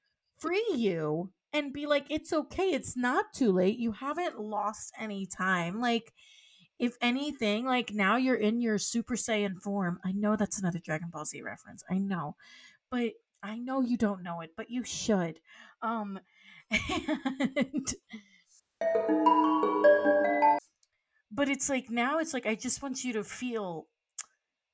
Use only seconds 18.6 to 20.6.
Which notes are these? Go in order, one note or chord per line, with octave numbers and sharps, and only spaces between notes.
E5
A4
D#4
B5
C#6
G#4
D5
D4
F5
A5